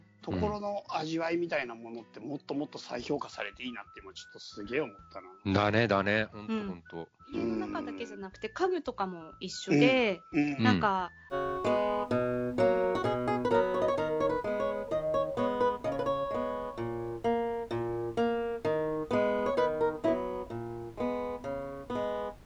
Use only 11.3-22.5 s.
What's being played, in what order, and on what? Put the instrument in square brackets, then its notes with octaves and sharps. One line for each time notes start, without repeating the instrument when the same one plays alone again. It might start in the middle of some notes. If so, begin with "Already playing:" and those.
Already playing: [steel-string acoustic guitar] C#3 F#4
G#3 B3
B2
F#3 A#3
F#4
B2 G#4
G#4
B4
F#3 A#4
B3
C#5
D#5
C#5
D#3 A#4
C#5
B4
G#3 B3
C#5
D#3 D#5
C#5
G#3 B3 C#5
B4
C#3 D#5
C#5
B4
C#5
G#3 B3
A#2
A#3
A#2
A#3
D#3
G#3 B3
C#5
D#3 B4
A#4
F#3 E4
B3
A#2
G#3 B3
C#3
B3
G#3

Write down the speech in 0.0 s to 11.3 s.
ところの味わいみたいなものってもっともっと再評価されていいなって今ちょっとすげえ思ったな。だね、だね。ほんとうんほんと。家の中だけじゃなくて家具とかも一緒で、うんなんか、